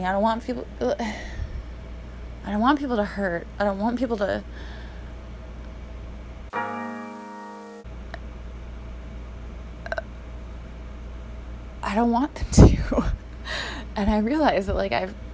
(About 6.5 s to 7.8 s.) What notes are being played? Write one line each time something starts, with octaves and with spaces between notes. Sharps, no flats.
G#2 A#3 A#4 G#5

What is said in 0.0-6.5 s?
I don't want people I don't want people to hurt. I don't want people to